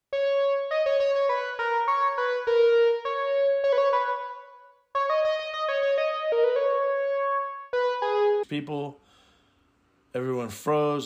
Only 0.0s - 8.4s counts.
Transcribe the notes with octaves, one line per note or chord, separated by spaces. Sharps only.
C#5
D#5
C#5
C#5
C#5
B4
A#4
C#5
B4
A#4
C#5
C#5
B4
C#5
B4
C#5
D#5
D#5
D#5
D#5
C#5
C#5
D#5
A#4
B4
C#5
B4
G#4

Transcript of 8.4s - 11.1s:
people. Everyone froze